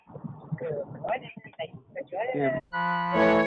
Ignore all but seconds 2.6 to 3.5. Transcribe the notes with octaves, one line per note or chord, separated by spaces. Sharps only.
F3 B5 F#6
E3 A3 C#5